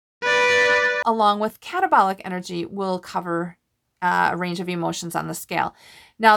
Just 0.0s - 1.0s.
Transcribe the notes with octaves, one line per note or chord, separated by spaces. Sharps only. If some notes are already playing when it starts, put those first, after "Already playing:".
B4 D5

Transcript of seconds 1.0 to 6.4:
along with catabolic energy will cover uh, a range of emotions on the scale. Now,